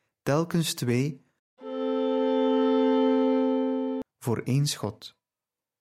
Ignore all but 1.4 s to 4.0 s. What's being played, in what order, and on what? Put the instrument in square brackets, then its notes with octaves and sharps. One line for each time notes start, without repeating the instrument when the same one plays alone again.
[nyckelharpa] C4 A4